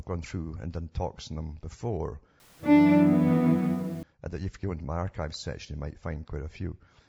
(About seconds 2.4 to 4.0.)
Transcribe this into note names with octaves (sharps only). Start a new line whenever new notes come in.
F#2 E3 D4
B3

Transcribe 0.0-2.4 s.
I've gone through and done talks on them before.